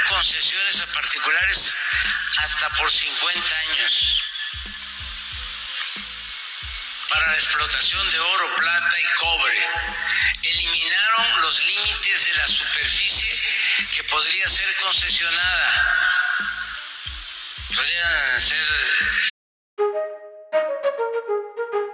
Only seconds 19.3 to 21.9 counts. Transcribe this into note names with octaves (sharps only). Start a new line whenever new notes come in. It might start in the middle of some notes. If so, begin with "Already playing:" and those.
G#4
D#5
D#5
C#5
C#5
A#4
A#4
G#4
A#4
G#4